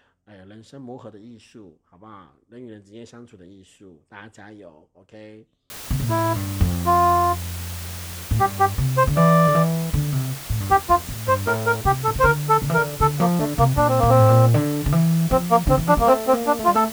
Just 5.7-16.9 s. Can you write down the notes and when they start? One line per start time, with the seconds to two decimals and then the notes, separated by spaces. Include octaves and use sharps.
5.91 C3
6.00 A#2
6.09 A2 E4
6.35 G2
6.61 F2
6.86 F4
8.31 A2
8.40 G2 G4
8.59 G4
8.78 C3
8.97 C5
9.07 D3
9.16 E3 D5
9.47 D3
9.55 E3
9.94 D3
10.12 C3
10.50 A2
10.60 G2
10.70 F2 G4
10.89 F2 F4
11.09 A2
11.27 G2 C5
11.47 A2 A#4
11.66 A#4
11.85 C3 G4
12.04 A4
12.08 A#2
12.15 C3
12.20 C5
12.23 D3 A#4
12.49 A4
12.62 D3
12.70 E3
12.74 A#4
12.77 D3
13.00 D3 A4
13.20 F3 A#3
13.39 D3 A3
13.58 C3 A#3
13.77 A#2 D4
13.89 C4
13.99 A#2 A#3
14.09 C4
14.19 A2
14.29 A#2
14.54 D3
14.86 D3
14.92 E3
15.31 F3 C4
15.51 A#3
15.67 D3 C4
15.78 E3
15.87 F3 D4
15.97 G3 A#3
16.07 A3 C4
16.27 C4
16.33 A#3
16.47 D4
16.59 A3
16.65 F4
16.67 G3
16.75 A3 A4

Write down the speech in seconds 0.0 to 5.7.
哎，人生磨合的艺术，好不好？人与人之间相处的艺术，大家加油，OK？